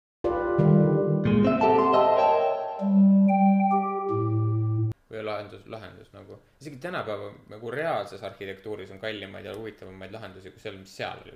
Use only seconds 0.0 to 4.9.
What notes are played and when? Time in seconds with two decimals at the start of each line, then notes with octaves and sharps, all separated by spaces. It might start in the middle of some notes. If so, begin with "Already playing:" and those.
0.24 F4 G4 B4 D5
0.58 D3 D#3 G3
1.25 A#2 G#3
1.45 C4 E5
1.61 G4 A4 F#5 A5
1.79 C6
1.93 C5 D#5 E5 G5 A5
2.17 A#4 C#5 G5 A5
2.80 G3
3.29 G5
3.72 G4
4.11 A2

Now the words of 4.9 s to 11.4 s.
või lahendus, lahendus nagu. isegi tänapäeva nagu reaalses arhitektuuris on kallimaid ja huvitavamaid lahendusi kui seal, mis seal oli